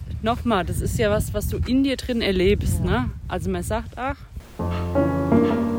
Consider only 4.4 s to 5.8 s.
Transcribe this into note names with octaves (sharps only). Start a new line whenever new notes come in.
F2
C#3 E3 C#4
G2 A#3
A#3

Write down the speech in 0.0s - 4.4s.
nochmal, das ist ja was, was du in dir drin erlebst. Ne? Also man sagt auch,